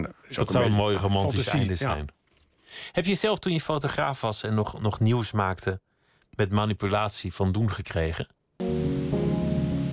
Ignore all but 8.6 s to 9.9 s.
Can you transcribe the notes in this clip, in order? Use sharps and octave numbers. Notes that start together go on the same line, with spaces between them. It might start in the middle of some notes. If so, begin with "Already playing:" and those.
Already playing: F#3 A#3
D#2
C#3
D#2
D#2 F3 G#3
C#3
D#2
C#3
C#3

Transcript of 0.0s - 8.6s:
Dat zou een beetje mooi romantisch fantasie, einde ja. zijn. Heb je zelf toen je fotograaf was en nog, nog nieuws maakte met manipulatie van doen gekregen?